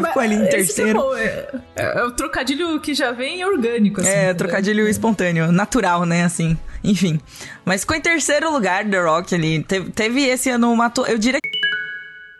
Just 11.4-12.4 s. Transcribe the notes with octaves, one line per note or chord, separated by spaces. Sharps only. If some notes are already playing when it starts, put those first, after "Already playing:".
C#7
F#7
G#6
F#6